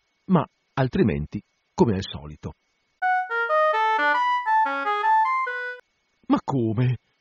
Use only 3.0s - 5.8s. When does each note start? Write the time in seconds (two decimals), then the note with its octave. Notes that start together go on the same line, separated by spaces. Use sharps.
3.02 F#5
3.30 A#4
3.49 D#5
3.74 A4
3.98 D4
4.14 B5
4.47 A5
4.65 C#4
4.85 G#4
5.03 A5
5.25 C6
5.47 B4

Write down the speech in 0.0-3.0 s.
ma altrimenti come al solito.